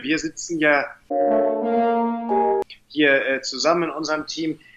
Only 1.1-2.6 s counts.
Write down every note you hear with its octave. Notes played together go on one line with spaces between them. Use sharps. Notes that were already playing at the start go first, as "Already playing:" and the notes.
Already playing: D4 F#4 A#4 C#5 F5
A3
A#3
G4 A#4 D#5 G#5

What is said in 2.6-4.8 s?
hier äh, zusammen in unserem Team